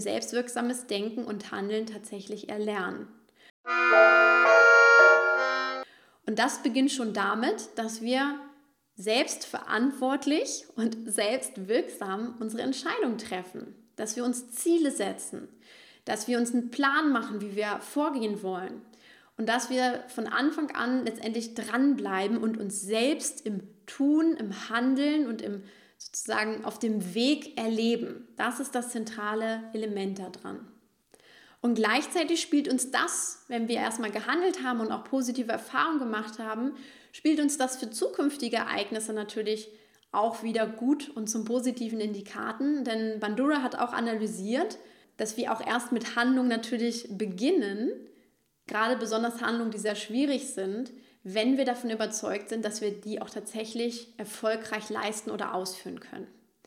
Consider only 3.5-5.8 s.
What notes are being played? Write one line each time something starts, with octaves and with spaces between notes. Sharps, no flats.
B3 F4
A4 E5 G5
A#4 C#5 E5 G#5 C#6
F#4 D#5 G#5
C4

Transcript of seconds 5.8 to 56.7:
Und das beginnt schon damit, dass wir selbstverantwortlich und selbstwirksam unsere Entscheidung treffen, dass wir uns Ziele setzen, dass wir uns einen Plan machen, wie wir vorgehen wollen, und dass wir von Anfang an letztendlich dranbleiben und uns selbst im Tun, im Handeln und im sozusagen auf dem Weg erleben. Das ist das zentrale Element daran. Und gleichzeitig spielt uns das, wenn wir erstmal gehandelt haben und auch positive Erfahrungen gemacht haben, spielt uns das für zukünftige Ereignisse natürlich auch wieder gut und zum Positiven in die Karten. Denn Bandura hat auch analysiert, dass wir auch erst mit Handlungen natürlich beginnen, gerade besonders Handlungen, die sehr schwierig sind, wenn wir davon überzeugt sind, dass wir die auch tatsächlich erfolgreich leisten oder ausführen können.